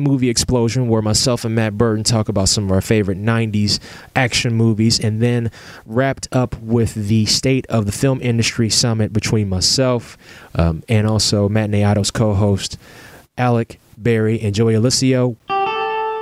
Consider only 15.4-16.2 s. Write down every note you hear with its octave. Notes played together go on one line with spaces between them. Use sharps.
G4
A4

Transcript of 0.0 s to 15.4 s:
movie explosion, where myself and Matt Burden talk about some of our favorite 90s action movies, and then wrapped up with the state of the film industry summit between myself um, and also Matinee Idols co host Alec Berry and Joey Alicio